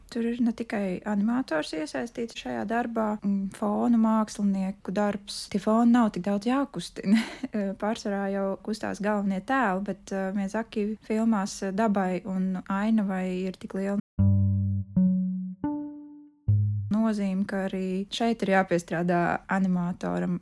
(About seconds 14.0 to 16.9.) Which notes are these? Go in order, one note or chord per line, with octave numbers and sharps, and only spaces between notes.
G2
F#3
D4
G#2